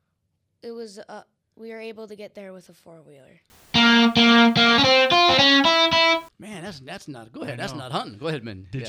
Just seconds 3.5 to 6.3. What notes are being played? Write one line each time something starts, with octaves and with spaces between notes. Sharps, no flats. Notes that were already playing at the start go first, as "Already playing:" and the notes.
A#3
A#3
A#3
C#4
C4
F4
C4
C#4
E4
E4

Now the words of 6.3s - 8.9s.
Man, that's that's not go ahead. That's not hunting. Go ahead, man. Did Yeah.